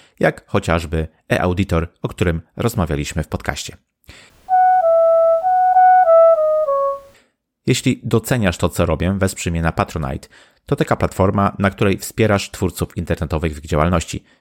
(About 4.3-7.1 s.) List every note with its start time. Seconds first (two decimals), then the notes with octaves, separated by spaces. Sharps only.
4.51 F#5
4.83 E5
5.43 F#5
5.75 F#5
6.06 E5
6.36 D#5
6.67 C#5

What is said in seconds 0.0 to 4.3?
jak chociażby e-auditor, o którym rozmawialiśmy w podcaście.